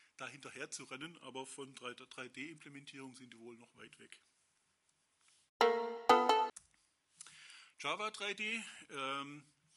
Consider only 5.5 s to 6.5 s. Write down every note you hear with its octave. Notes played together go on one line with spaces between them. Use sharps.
A3 A#3
B3 F4 A4
A4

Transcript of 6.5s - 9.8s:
Java 3D ähm,